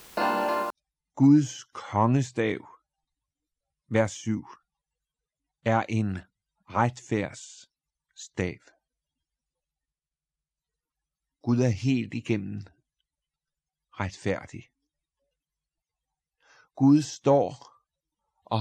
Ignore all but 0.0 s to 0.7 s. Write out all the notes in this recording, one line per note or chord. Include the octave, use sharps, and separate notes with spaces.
G3 A#3 D4 F4
F4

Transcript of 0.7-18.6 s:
Guds kongestav, vers 7, er en retfærds stav. Gud er helt igennem retfærdig. Gud står og